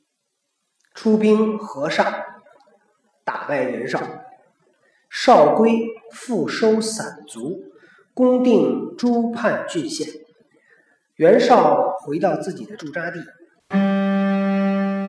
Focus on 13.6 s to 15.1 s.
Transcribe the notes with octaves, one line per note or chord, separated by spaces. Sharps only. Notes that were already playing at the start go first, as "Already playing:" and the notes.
G3